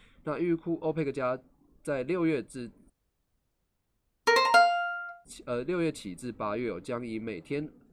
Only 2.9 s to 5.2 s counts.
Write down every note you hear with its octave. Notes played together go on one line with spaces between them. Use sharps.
A#4
C5
A#5
F5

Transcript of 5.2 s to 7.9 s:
呃六月起至八月哦将以每天